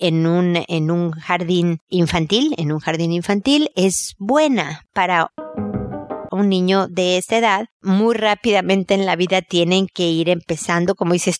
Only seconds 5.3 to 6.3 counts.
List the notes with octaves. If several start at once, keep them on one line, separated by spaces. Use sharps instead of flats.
D#4 B4
G#2 G#3 B3 C4
C2 G#2 B3
D4 G4 F#5
C4 D#4 G4 A4 D#5 F5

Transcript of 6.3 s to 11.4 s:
un niño de esa edad. Muy rápidamente en la vida tienen que ir empezando, como dices